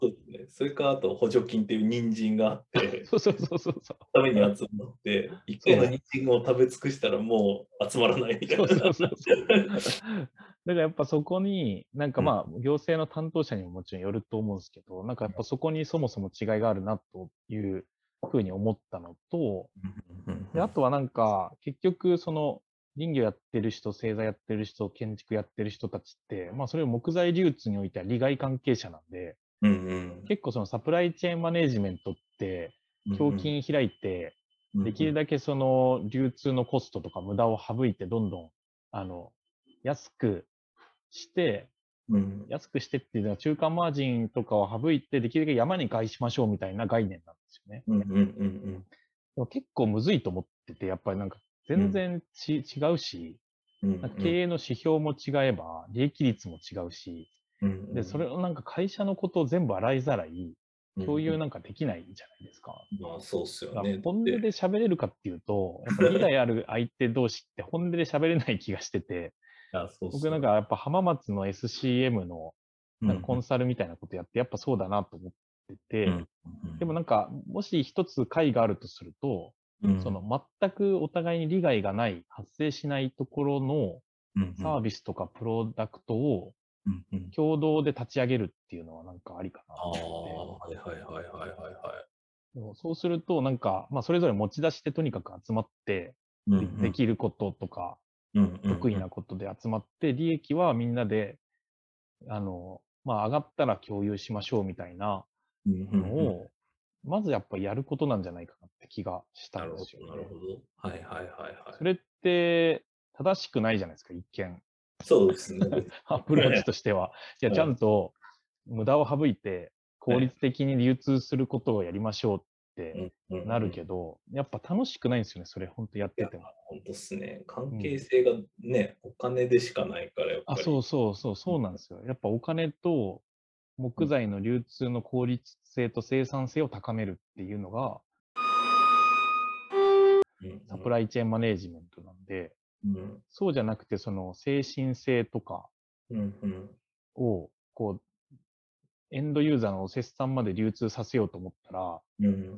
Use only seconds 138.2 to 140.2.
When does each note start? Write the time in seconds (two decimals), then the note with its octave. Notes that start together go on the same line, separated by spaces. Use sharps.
138.39 D#6
139.72 G4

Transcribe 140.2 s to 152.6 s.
うん。サプライチェーンマネージメントなんで、うん。そうじゃなくて、その精神性とかを、こう、エンドユーザーのお節さんまで流通させようと思ったら、うん。